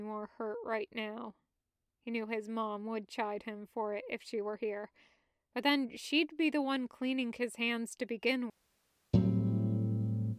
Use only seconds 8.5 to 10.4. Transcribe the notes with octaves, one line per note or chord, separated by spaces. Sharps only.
A2 F#3 G3 C4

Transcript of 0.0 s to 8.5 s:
more hurt right now. He knew his mom would chide him for it if she were here, but then she'd be the one cleaning his hands to begin